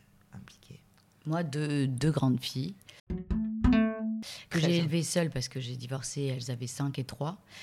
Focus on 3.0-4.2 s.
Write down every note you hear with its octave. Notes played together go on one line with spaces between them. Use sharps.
F#3
A3
B3
A3